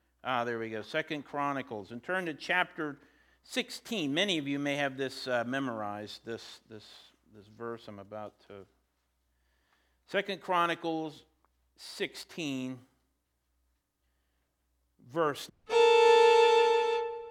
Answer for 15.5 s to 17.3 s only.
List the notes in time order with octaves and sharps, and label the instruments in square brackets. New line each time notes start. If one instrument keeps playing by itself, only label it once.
[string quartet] A4 A#4 A5